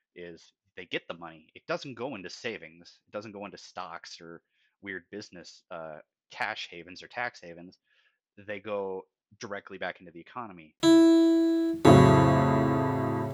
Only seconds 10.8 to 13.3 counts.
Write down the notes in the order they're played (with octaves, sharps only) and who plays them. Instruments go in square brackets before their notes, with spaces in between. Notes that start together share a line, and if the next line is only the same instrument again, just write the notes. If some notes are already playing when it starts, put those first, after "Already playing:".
[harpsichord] E4
[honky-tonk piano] F2 A2 F#3 [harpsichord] C#3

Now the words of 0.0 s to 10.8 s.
is they get the money. It doesn't go into savings. It doesn't go into stocks or weird business uh, cash havens or tax havens. They go directly back into the economy.